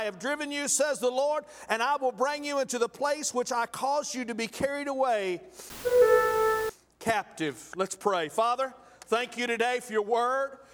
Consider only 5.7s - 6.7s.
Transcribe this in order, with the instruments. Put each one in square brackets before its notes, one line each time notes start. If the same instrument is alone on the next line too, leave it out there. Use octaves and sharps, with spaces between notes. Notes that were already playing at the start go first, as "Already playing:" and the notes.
[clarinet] B4
A4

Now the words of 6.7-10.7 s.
captive. Let's pray. Father, thank you today for your word.